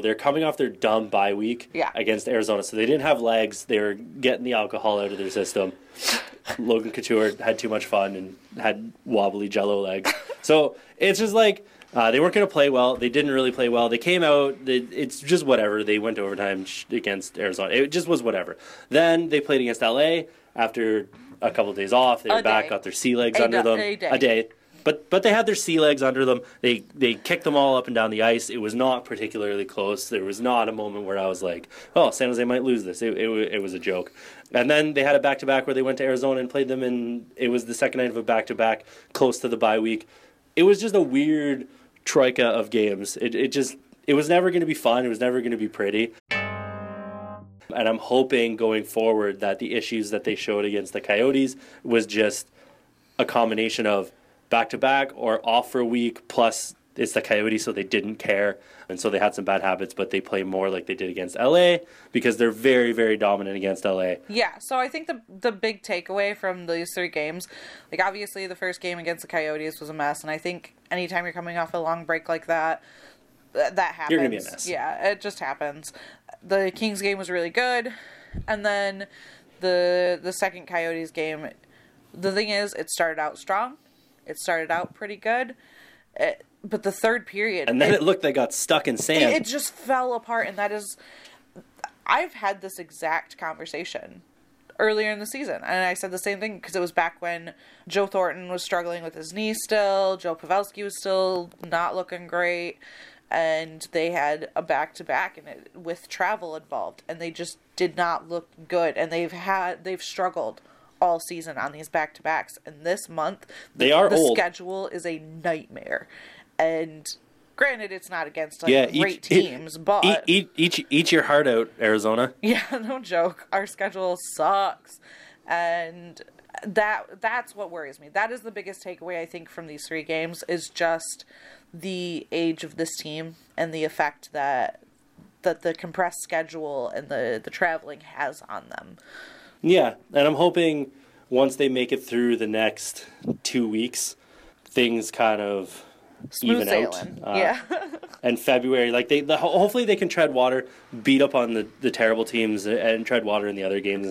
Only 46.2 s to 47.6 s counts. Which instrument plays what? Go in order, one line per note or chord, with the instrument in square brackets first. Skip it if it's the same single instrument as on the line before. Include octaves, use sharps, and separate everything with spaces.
[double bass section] G2 G3 [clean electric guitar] G#3 C4 [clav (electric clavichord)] A4 D5 E5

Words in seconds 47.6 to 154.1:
And I'm hoping going forward that the issues that they showed against the Coyotes was just a combination of back to back or off for a week plus it's the Coyotes, so they didn't care, and so they had some bad habits, but they play more like they did against LA because they're very, very dominant against LA. Yeah, so I think the the big takeaway from these three games, like obviously the first game against the Coyotes was a mess, and I think anytime you're coming off a long break like that, th- that happens. You're gonna be a mess. Yeah, it just happens. The Kings game was really good, and then the the second Coyotes game. The thing is, it started out strong. It started out pretty good, it, but the third period, And then it, looked they got stuck in sand. it, it just fell apart and that is i've had this exact conversation earlier in the season and i said the same thing because it was back when joe thornton was struggling with his knee still joe pavelski was still not looking great and they had a back-to-back and it with travel involved and they just did not look good and they've had they've struggled all season on these back-to-backs and this month They are the old. schedule is a nightmare. And granted it's not against like yeah, great each, teams but eat, eat, each, eat your heart out, Arizona. yeah no joke. Our schedule sucks. And that that's what worries me. That is the biggest takeaway i think from these three games is just the age of this team and the effect that that the compressed schedule and the the traveling has on them Yeah, and I'm hoping once they make it through the next two weeks, things kind of smooth even sailing out. Uh, yeah and February, like they, the, hopefully they can tread water, beat up on the, the terrible teams, and tread water in the other games and